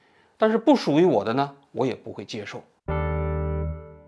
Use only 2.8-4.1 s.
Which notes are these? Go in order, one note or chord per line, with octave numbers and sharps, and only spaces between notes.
D#2 G3 D4 A4